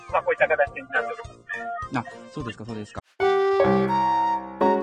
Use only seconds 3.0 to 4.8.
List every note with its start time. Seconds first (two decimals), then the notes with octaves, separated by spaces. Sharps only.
3.20 G4 F#5
3.60 C2 C#5
3.88 A#5
4.61 G#3 C#4 F#4 A#5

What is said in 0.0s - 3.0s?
まあ、こういった形になっております。あ、そうですか、そうですか。